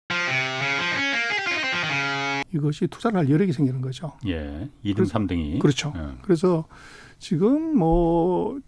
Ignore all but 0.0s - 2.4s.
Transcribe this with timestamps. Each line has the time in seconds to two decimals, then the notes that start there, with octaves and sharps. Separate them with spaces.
0.11 F3
0.27 C3
0.62 C#3
0.79 F3
0.91 D#4
0.95 C#4
1.13 A#3
1.30 G#4
1.38 G4
1.47 F4
1.51 C#4
1.55 D#4
1.64 C4
1.72 F3
1.84 D#3
1.89 C#3